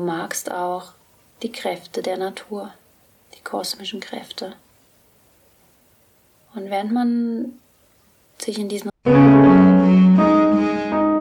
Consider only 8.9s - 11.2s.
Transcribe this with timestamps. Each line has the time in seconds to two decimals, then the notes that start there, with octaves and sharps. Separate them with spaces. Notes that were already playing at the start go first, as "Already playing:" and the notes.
9.06 C#3 B3
9.15 C#4
9.25 A3
9.33 G#3
9.44 F#3 C#4
9.80 F#3
10.17 G#3 D#4
10.55 G#3
10.92 D#4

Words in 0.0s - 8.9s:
magst auch die Kräfte der Natur, die kosmischen Kräfte. Und während man sich in diesem